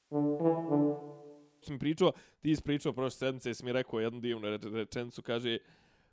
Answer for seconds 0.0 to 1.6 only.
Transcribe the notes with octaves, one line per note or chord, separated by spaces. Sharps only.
D3
E3
D3